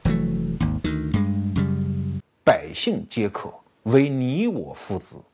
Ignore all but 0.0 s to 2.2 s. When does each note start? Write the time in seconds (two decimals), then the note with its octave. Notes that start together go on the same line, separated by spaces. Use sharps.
0.05 F1 E3 F#3 A3
0.60 G#1 D#2
0.84 D2 D#3
1.14 G2 G#3
1.56 F#2 C#3 G3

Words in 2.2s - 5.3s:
百姓皆可，唯你我父子